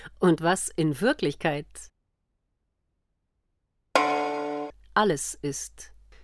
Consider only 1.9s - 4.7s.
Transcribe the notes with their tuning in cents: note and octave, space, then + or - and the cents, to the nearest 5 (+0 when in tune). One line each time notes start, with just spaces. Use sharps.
D3 +0 C6 +30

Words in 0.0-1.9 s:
und was in Wirklichkeit